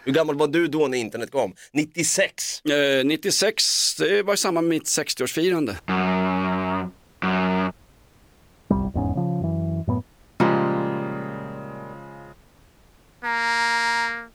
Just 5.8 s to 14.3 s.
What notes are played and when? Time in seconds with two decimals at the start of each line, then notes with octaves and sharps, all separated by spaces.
5.89 F#2
7.23 F#2
8.70 D1 G1 C2 G3
8.94 F1 E2 G#2 C#4
9.15 C#3 F3
9.41 F#2 E3
9.87 F#2 A2 B3
10.40 A#2 C#3 F3 G3 G#3
13.24 A#3 A#5